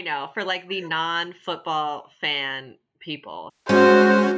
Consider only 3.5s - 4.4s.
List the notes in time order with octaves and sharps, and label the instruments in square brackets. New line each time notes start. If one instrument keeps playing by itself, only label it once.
[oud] G#3 [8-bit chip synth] C#4 [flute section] F#4 [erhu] C5